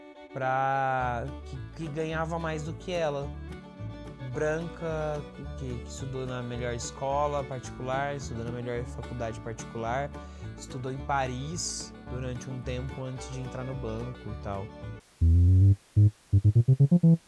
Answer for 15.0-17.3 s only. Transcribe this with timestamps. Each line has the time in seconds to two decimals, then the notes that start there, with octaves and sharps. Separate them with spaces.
15.21 E2
15.34 F2
15.48 F#2
15.61 G2
15.96 G#2
16.33 G2
16.44 G#2
16.55 A#2
16.68 C3
16.80 C#3
16.91 F3
17.03 E3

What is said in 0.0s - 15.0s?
pra. que, que ganhava mais do que ela. Branca, que, que, estudou na melhor escola particular, estudou na melhor faculdade particular, estudou em Paris durante um tempo antes de entrar no banco e tal.